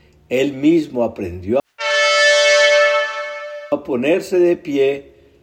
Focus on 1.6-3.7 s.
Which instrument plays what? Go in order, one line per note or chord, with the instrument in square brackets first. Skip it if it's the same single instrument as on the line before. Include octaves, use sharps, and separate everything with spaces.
[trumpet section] A3 A4 [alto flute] D5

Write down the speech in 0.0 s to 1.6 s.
Él mismo aprendió